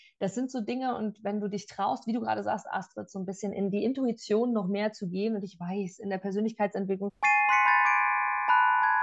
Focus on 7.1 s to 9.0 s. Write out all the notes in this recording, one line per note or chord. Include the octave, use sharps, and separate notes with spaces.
G#5 C#6 A6 C7 D#7
C6 F#6 B6 C#7
B5 G6 A6
D6 G#6 D7
A5 B5 F#6
A5 G#6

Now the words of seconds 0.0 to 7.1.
das sind so Dinge und wenn du dich traust, wie du gerade sagst, Astrid, so ein bisschen in die Intuition noch mehr zu gehen und ich weiß, in der Persönlichkeitsentwicklung